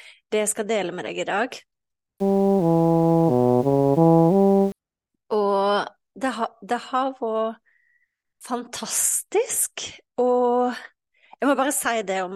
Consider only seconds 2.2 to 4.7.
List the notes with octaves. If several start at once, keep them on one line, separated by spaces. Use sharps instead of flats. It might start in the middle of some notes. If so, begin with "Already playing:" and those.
Already playing: G3
E3
B2
C#3
E3
G3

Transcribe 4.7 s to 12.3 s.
Og det har, det har vært fantastisk. Og jeg må bare si det om